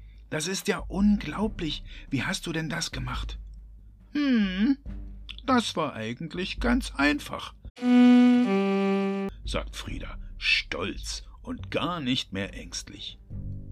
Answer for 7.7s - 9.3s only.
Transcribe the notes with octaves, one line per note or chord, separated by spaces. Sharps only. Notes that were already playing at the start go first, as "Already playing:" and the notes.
B3
G3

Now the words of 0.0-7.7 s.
Das ist ja unglaublich. Wie hast du denn das gemacht? Hm, das war eigentlich ganz einfach,